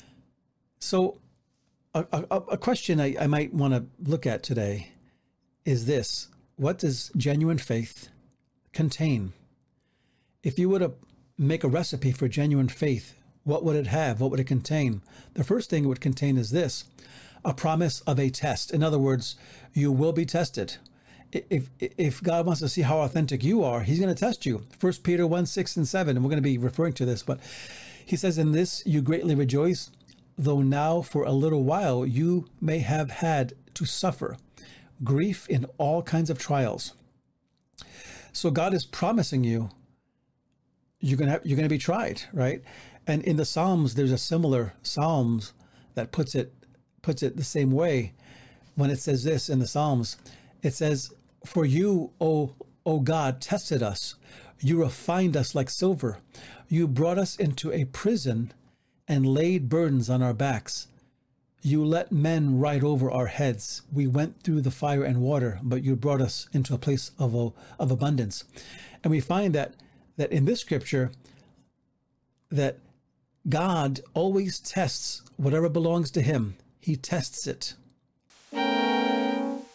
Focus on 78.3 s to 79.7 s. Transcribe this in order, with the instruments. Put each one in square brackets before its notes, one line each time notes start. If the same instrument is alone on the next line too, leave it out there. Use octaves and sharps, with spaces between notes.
[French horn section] A3 B3 C#4 [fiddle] A#4 G5